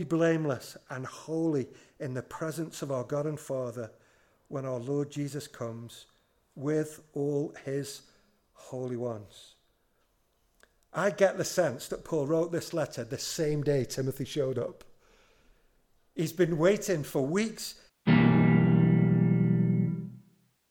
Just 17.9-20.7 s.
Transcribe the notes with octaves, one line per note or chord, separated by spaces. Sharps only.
B1 E3 G3 A#3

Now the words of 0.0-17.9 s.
blameless and holy in the presence of our God and Father when our Lord Jesus comes with all his holy ones. I get the sense that Paul wrote this letter the same day Timothy showed up. He's been waiting for weeks.